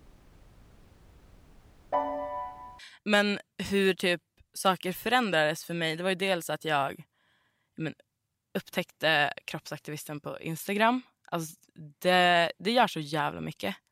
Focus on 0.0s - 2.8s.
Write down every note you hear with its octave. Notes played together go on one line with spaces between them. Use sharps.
D5 F#5 A5 B5